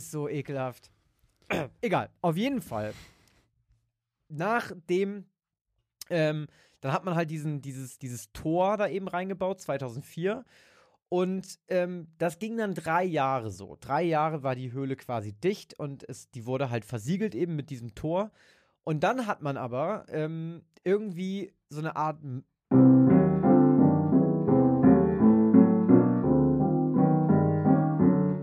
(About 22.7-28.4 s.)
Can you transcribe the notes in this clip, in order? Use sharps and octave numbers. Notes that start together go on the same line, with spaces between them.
C2 C3 E3 G3 C4
D#2 D#3 F#3
D3 G3 C4 F4
G2 D#3 F#3 A#3 D4
D#3 F#3 B3 E4 G#4
E2 C3 E3 G#3 C4
D#2 C#3 F#3 A3 C#4
A2 E3 A3
A2 F#3 A3
B2 F#3 A#3 D4
D2 D3 F3 G#3 C4
D#3 G3 C4 F4
D#3 F#3 B3
G2 D#3 G#3
D#3 G3 A#3 C#4
F#2 D3 F#3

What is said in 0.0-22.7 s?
ist so ekelhaft. Egal, auf jeden Fall. Nachdem ähm, dann hat man halt diesen, dieses, dieses Tor da eben reingebaut, 2004. Und ähm, das ging dann drei Jahre so. Drei Jahre war die Höhle quasi dicht und es, die wurde halt versiegelt eben mit diesem Tor. Und dann hat man aber ähm, irgendwie so eine Art